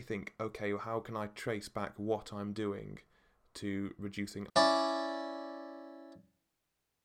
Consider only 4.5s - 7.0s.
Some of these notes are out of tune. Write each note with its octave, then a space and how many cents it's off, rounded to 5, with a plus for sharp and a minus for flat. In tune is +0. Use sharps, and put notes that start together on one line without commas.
C#4 +0 E4 +0 D5 +0